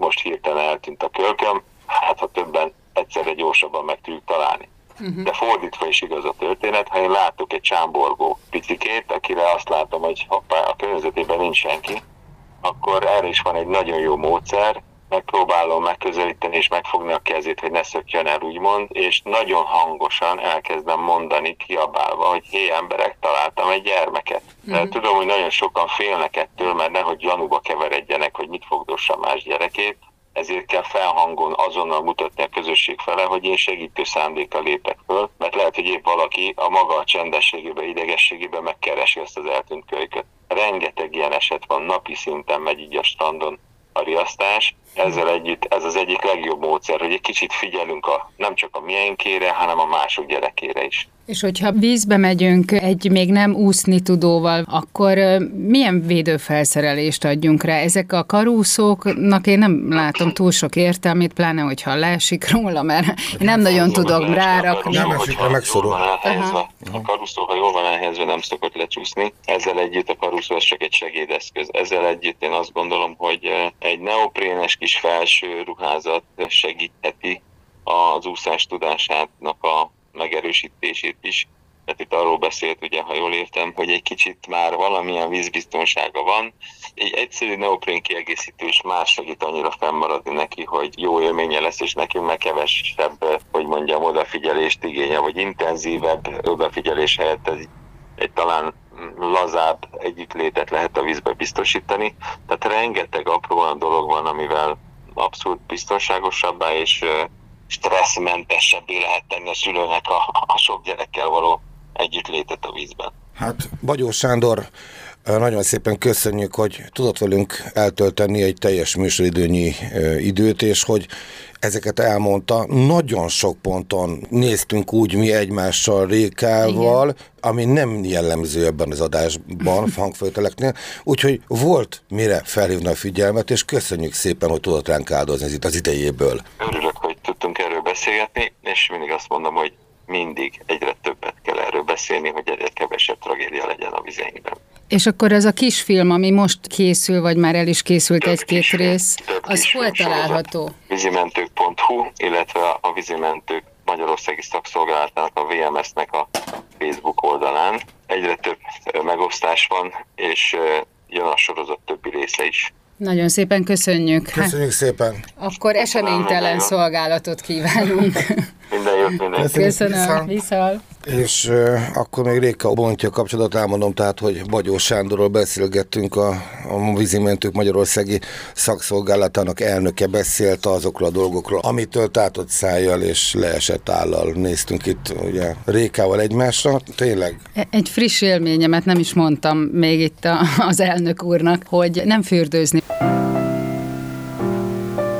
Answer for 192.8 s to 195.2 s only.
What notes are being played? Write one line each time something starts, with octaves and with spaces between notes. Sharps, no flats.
E5
C3 E3 G3 F5
E5
A#2 G3
D5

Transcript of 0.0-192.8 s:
most hirtelen eltűnt a kölköm, hát ha többen egyszerre gyorsabban meg tudjuk találni. Uh-huh. De fordítva is igaz a történet, ha én látok egy csámborgó picikét, akire azt látom, hogy hoppá, a környezetében nincs senki, akkor erre is van egy nagyon jó módszer, megpróbálom megközelíteni és megfogni a kezét, hogy ne szökjön el, úgymond, és nagyon hangosan elkezdem mondani, kiabálva, hogy hé emberek, találtam egy gyermeket. Uh-huh. Tudom, hogy nagyon sokan félnek ettől, mert nehogy gyanúba keveredjenek, hogy mit fogdossa más gyerekét, ezért kell felhangon azonnal mutatni a közösség fele, hogy én segítő szándéka lépek föl, mert lehet, hogy épp valaki a maga csendességében, idegességében megkeresi ezt az eltűnt kölyköt. Rengeteg ilyen eset van, napi szinten megy így a strandon a riasztás, ezzel együtt ez az egyik legjobb módszer, hogy egy kicsit figyelünk a, nem csak a miénkére, hanem a mások gyerekére is. És hogyha vízbe megyünk egy még nem úszni tudóval, akkor milyen védőfelszerelést adjunk rá? Ezek a karúszóknak én nem látom túl sok értelmét, pláne hogyha leesik róla, mert én nem nagyon tudom rárakni. Nem esik, megszorul. A karuszó, ha jól van elhelyezve, nem szokott lecsúszni. Ezzel együtt a karuszó az csak egy segédeszköz. Ezzel együtt én azt gondolom, hogy egy neoprénes kis felső ruházat segítheti az úszás tudásának a megerősítését is. Tehát itt arról beszélt, ugye, ha jól értem, hogy egy kicsit már valamilyen vízbiztonsága van. Egy egyszerű neoprén kiegészítő is már segít annyira fennmaradni neki, hogy jó élménye lesz, és nekünk meg kevesebb, hogy mondjam, odafigyelést igénye, vagy intenzívebb odafigyelés helyett egy, egy talán lazább együttlétet lehet a vízbe biztosítani. Tehát rengeteg apró olyan dolog van, amivel abszolút biztonságosabbá és stresszmentesebbé lehet tenni a szülőnek a, a sok gyerekkel való együttlétet a vízben. Hát Bagyó Sándor, nagyon szépen köszönjük, hogy tudott velünk eltölteni egy teljes műsoridőnyi időt, és hogy ezeket elmondta. Nagyon sok ponton néztünk úgy mi egymással Rékával, Igen. ami nem jellemző ebben az adásban, hangfőteleknél, úgyhogy volt mire felhívni a figyelmet, és köszönjük szépen, hogy tudott ránk áldozni itt az idejéből. Örülök, hogy tudtunk erről beszélgetni, és mindig azt mondom, hogy mindig egyre többet kell erről beszélni, hogy egyre kevesebb tragédia legyen a vizeinkben. És akkor ez a kisfilm, ami most készül, vagy már el is készült egy-két rész, az hol található? Vízimentők.hu, illetve a Vízimentők Magyarországi Szakszolgálatának, a VMS-nek a Facebook oldalán. Egyre több megosztás van, és jön a sorozat többi része is. Nagyon szépen köszönjük. Köszönjük szépen. Akkor eseménytelen szolgálatot kívánunk. Minden jót mindenki. Köszönöm. Viszal. És uh, akkor még Réka bontja a kapcsolatot, elmondom tehát, hogy Bagyó Sándorról beszélgettünk, a, a vízimentők Magyarországi szakszolgálatának elnöke beszélt azokról a dolgokról, amitől tátott szájjal és leesett állal néztünk itt ugye Rékával egymásra, tényleg. Egy friss élményemet nem is mondtam még itt a, az elnök úrnak, hogy nem fürdőzni